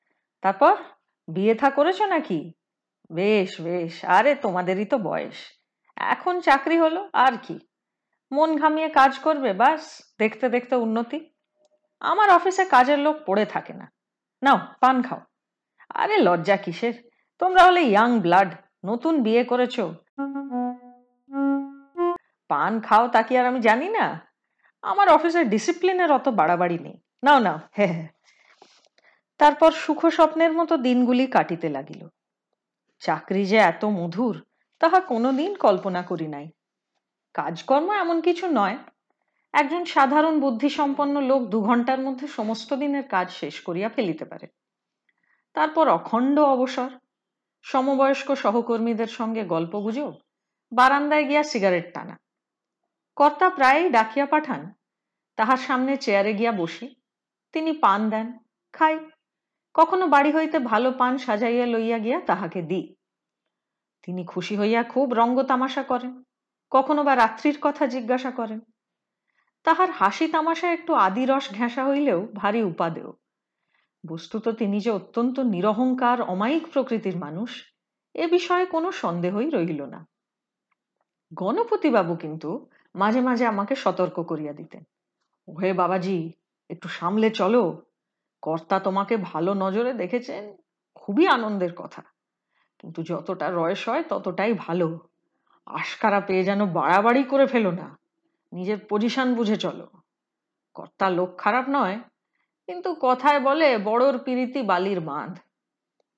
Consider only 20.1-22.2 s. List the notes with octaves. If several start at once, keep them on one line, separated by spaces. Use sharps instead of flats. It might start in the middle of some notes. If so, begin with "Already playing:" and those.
C#4
C#4
B3
C#4
F4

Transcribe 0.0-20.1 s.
তারপর বিয়ে থা করেছ নাকি? বেশ বেশ, আরে তোমাদেরই তো বয়স। এখন চাকরি হলো, আর কি। মন ঘামিয়ে কাজ করবে, বাস, দেখতে দেখতে উন্নতি। আমার অফিসে কাজের লোক পড়ে থাকে না। নাও, পান খাও। আরে লজ্জা কিসের? তোমরা হলে ইয়াং ব্লাড নতুন বিয়ে করেছ।